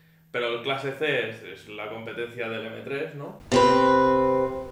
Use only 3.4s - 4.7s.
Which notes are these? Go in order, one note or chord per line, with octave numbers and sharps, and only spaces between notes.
C3 C4 B4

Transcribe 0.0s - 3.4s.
Pero el clase C es, es la competencia del M3, ¿no?